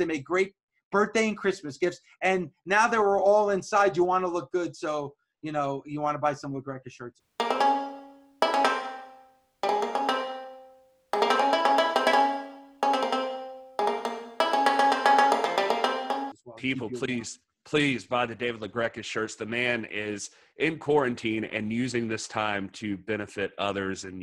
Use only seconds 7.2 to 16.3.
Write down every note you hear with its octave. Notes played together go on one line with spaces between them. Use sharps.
A#3
C4
C#4
E4
C#4
C4
G3
G#3
A#3
C#4
C4
G#3
A#3
C4
C#4
E4
C#4
E4
C4
E4
C#4
C#4
C4
A#3
C4
G#3
A#3
A#3
E4
C#4
C#4
C#4
C4
C#4
C#4
A#3
F3
G3
A#3
C4
C#4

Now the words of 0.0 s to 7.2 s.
They make great birthday and Christmas gifts. And now that we're all inside, you want to look good. So, you know, you want to buy some LaGreca shirts